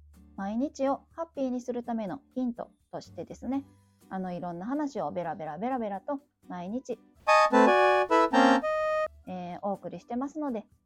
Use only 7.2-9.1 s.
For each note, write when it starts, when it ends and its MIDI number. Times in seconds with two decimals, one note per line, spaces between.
7.28 7.45 75
7.28 7.45 80
7.28 7.45 81
7.28 7.45 85
7.28 7.45 87
7.53 7.65 57
7.53 7.65 60
7.53 7.65 71
7.53 7.65 81
7.67 8.02 66
7.67 8.02 74
7.67 8.02 80
8.11 8.24 64
8.11 8.24 69
8.11 8.24 71
8.11 8.24 76
8.11 8.24 83
8.11 8.24 88
8.33 8.56 58
8.33 8.56 60
8.33 8.56 61
8.33 8.56 79
8.33 8.56 81
8.33 8.56 82
8.63 9.04 75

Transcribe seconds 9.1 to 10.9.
えー、お送りしてますので、